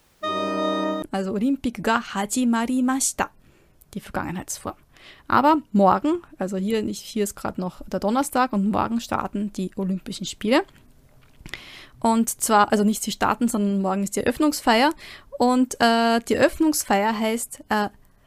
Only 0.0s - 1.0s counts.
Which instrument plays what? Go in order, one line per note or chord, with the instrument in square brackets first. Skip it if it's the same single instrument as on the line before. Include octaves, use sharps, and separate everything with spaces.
[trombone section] F#2 G3 D#4 [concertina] D#5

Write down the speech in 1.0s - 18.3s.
Also Olympik ga hajimarimashita. Die Vergangenheitsform. Aber morgen, also hier, hier ist gerade noch der Donnerstag und morgen starten die Olympischen Spiele. Und zwar, also nicht sie starten, sondern morgen ist die Eröffnungsfeier. Und äh, die Eröffnungsfeier heißt äh,